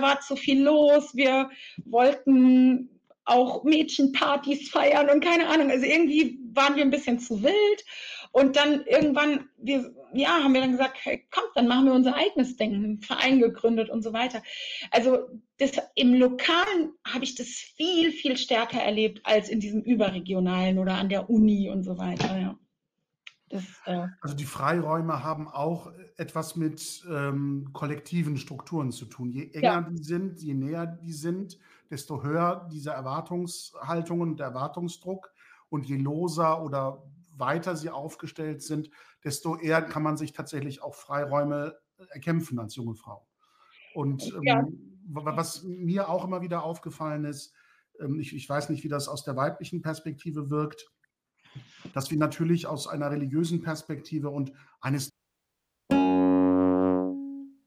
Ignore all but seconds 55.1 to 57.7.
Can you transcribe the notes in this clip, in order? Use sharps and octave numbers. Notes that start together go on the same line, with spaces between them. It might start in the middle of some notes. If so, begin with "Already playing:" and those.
F#2 C#4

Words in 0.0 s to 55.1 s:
war zu viel los. Wir wollten auch Mädchenpartys feiern und keine Ahnung. Also irgendwie waren wir ein bisschen zu wild. Und dann irgendwann, wir, ja, haben wir dann gesagt, hey, kommt, dann machen wir unser eigenes Ding, einen Verein gegründet und so weiter. Also das, im Lokalen habe ich das viel, viel stärker erlebt als in diesem überregionalen oder an der Uni und so weiter. Ja. Das, äh also die Freiräume haben auch etwas mit ähm, kollektiven Strukturen zu tun. Je enger ja. die sind, je näher die sind, desto höher diese Erwartungshaltungen und der Erwartungsdruck. Und je loser oder weiter sie aufgestellt sind, desto eher kann man sich tatsächlich auch Freiräume erkämpfen als junge Frau. Und ja. ähm, was mir auch immer wieder aufgefallen ist, ähm, ich, ich weiß nicht, wie das aus der weiblichen Perspektive wirkt, dass wir natürlich aus einer religiösen Perspektive und eines